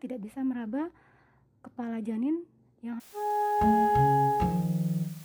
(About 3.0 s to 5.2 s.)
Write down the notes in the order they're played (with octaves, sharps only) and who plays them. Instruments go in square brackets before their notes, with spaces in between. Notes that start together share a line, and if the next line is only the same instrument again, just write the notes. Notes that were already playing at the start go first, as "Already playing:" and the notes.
[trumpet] G#4
[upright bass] A3
C#3
D#3 F3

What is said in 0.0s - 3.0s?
tidak bisa meraba kepala janin yang